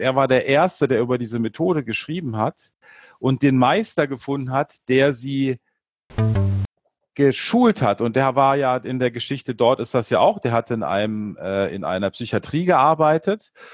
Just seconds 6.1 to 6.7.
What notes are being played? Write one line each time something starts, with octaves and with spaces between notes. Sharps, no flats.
A2
G2